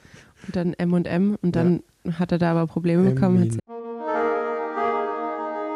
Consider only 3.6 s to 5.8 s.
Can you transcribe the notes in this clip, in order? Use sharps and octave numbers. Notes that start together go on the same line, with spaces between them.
A#3
A#3
D#4
A4
A#3 G#4 A#4
A#3
D#4
G4
A#3 G#4
D#4
A#3
D#4
D#4
G#4